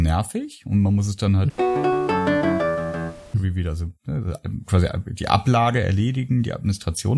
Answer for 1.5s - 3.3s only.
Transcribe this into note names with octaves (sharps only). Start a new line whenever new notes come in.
B3 F#4
D3
F#4
D3
F#2 A4
D3 D4
F#2 E4
E2 D5
E2
E2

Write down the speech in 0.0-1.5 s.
nervig und man muss es dann halt